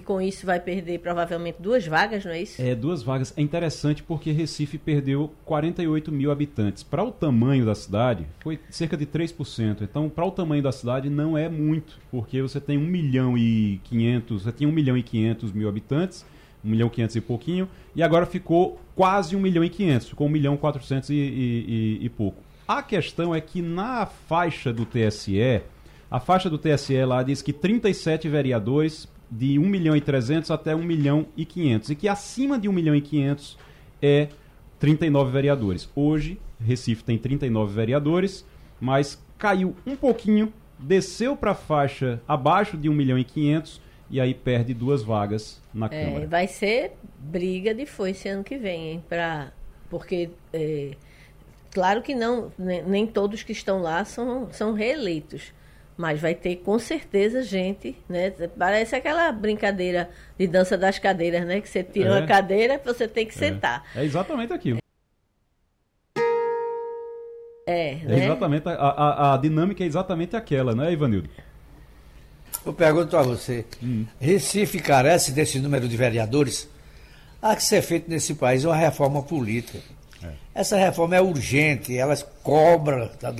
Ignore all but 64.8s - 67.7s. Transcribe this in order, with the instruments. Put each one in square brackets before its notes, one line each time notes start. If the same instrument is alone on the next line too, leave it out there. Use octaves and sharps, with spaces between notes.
[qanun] G#4 A#4